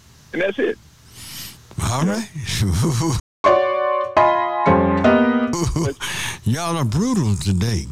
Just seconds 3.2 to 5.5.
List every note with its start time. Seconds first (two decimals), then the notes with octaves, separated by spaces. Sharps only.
3.44 F#4 C#5 D5 C6 C#6
4.17 F4 D#5 G#5 B5 C6
4.66 F2 F3 G3 C#4 C#7
5.04 A#3 B3 G4 D#5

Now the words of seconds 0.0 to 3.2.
and that's it. All right.